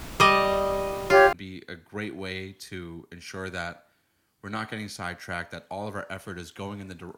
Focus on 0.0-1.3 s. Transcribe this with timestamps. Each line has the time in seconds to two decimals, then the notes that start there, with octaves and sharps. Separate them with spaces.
0.20 G3 D#5
1.10 F4 G4 C#5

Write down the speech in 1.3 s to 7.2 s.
be a great way to ensure that we're not getting sidetracked, that all of our effort is going in the di-